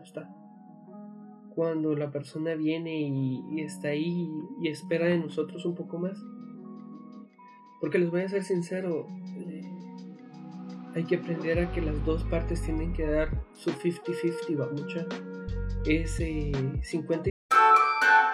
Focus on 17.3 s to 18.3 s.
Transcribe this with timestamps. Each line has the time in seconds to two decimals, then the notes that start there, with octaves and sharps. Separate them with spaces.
17.51 C4 F#4 A4 E6
17.76 D6
18.02 C4 F#4 A4 F#6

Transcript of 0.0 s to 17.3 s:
está cuando la persona viene y, está ahí y espera de nosotros un poco más. Porque les voy a ser sincero, eh, hay que aprender a que las dos partes tienen que dar su 50-50, va mucha. Es 50